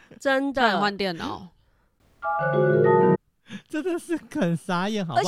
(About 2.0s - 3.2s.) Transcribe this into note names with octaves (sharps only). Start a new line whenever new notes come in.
E5 G#5 D6 F6
D3 E3 C5 C#5 F#6
D3 G#3 F4 F#4 G#4 C5
A#2 A#4
F#3 F#4 E5 A5 D#6 A#6
B2 D#3 F#3 B3 E4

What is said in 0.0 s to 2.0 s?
真的换电脑，